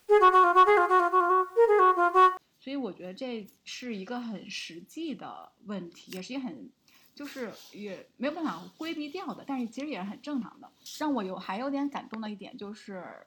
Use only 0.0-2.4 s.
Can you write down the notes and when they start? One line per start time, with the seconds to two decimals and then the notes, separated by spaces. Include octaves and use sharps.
0.09 G#4
0.21 F#4
0.32 F#4
0.44 F4
0.54 F#4
0.66 G#4
0.77 F4
0.89 F#4
1.00 F4
1.11 F#4
1.20 F4
1.30 F#4
1.56 A#4
1.68 G#4
1.79 F#4
1.96 F4
2.14 F#4